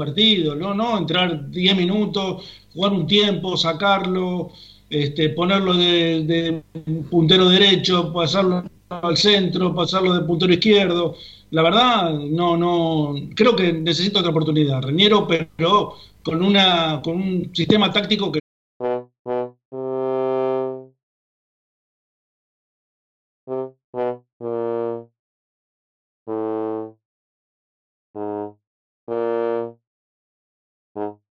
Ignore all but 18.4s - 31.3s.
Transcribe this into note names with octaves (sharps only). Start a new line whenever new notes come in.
B2
B2
C3
C3
B2
A#2
A2
G#2
A#2
G#2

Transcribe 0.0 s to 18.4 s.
partidos, no, no entrar 10 minutos, jugar un tiempo, sacarlo, este, ponerlo de, de puntero derecho, pasarlo al centro, pasarlo de puntero izquierdo. La verdad, no, no, creo que necesita otra oportunidad, Reñero, pero con una, con un sistema táctico que